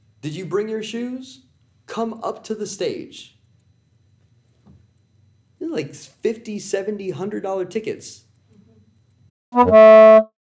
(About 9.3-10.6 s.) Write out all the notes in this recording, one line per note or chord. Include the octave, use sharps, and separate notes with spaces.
B3
F#2
A3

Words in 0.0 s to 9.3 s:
Did you bring your shoes? Come up to the stage. They're like 50, 70, 100 dollar tickets. Mm-hmm.